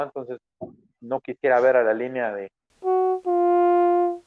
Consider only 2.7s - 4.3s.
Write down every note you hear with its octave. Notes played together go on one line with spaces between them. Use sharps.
F#4
F4